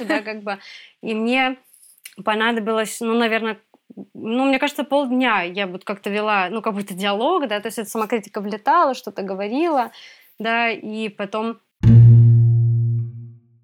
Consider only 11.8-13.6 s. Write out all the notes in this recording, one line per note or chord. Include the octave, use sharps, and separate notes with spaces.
A#2 A#3